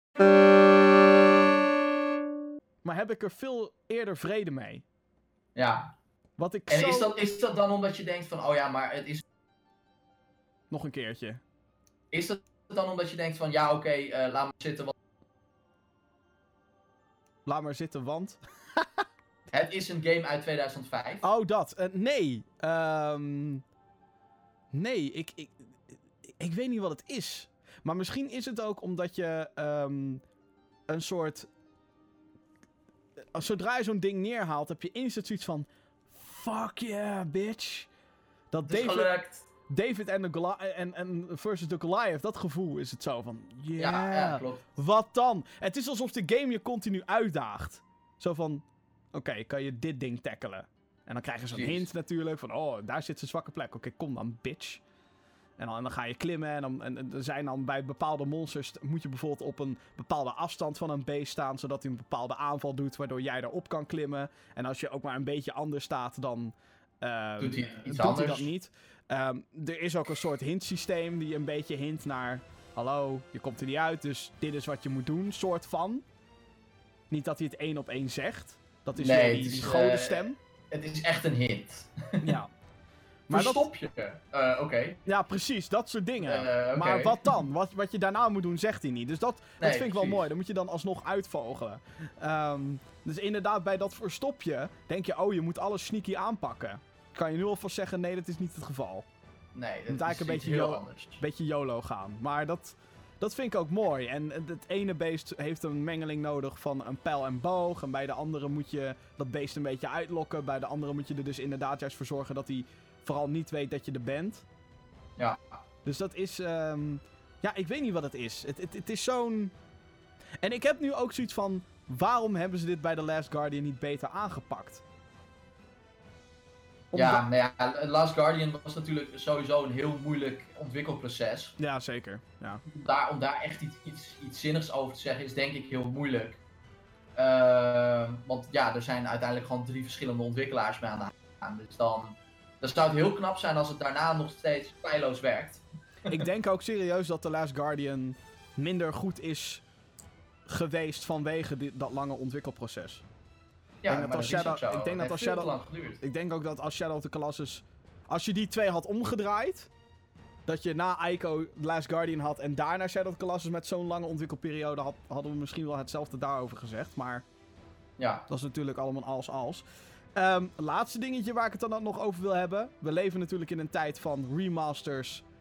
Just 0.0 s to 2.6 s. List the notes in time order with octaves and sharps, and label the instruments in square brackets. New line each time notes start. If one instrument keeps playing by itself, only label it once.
[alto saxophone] G3 [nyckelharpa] D4 C#5